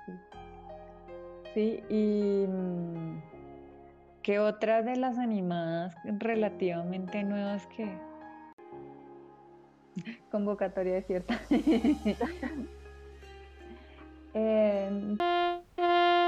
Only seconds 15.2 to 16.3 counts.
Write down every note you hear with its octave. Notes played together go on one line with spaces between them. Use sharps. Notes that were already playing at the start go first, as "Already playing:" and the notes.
Already playing: F4
F4